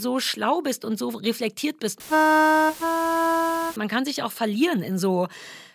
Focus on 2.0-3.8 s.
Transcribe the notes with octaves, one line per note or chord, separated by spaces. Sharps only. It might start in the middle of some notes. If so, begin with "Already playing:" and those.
D#4
E4